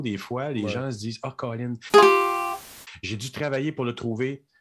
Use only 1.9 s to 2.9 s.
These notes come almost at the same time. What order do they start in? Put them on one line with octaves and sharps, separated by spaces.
G#4 F4 G4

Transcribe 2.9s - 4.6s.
j'ai dû travailler pour le trouver.